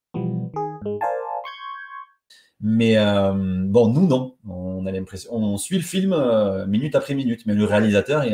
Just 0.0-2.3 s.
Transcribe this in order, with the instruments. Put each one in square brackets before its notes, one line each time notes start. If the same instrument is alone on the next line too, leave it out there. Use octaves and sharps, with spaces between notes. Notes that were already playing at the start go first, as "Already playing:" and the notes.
[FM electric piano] B2 E3 F3 G3 B3
D#3 G#4
G#2 G#3
A#4 C5 D5 F5 G#5 A5
C6 C#6 G6 G#6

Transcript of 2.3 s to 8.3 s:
Mais euh, bon, nous, non. On a l'impression, on suit le film euh, minute après minute, mais le réalisateur, il